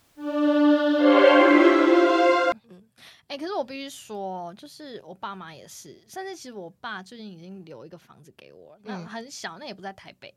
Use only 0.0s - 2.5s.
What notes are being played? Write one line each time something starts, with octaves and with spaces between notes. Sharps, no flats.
D4
D4 G4 C5 C#5 F5 C6
E4 F4 E5
C5 F5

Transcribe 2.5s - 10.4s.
嗯，哎、欸，可是我必须说，就是我爸妈也是，甚至其实我爸最近已经留一个房子给我，那很小，那也不在台北。